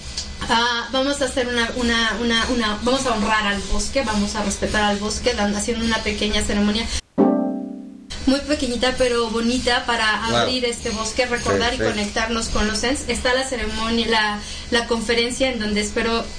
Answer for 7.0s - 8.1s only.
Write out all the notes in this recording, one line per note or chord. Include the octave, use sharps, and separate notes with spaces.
G3 A3 A#3 C4 D4 G4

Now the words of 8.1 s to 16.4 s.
muy pequeñita pero bonita para Claro. abrir este bosque, recordar y conectarnos con los Sens. Está la ceremonia, la, la conferencia en donde espero